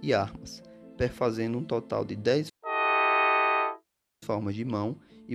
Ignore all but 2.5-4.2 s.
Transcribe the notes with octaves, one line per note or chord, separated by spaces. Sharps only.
E4 F#4 G4 A4 D#5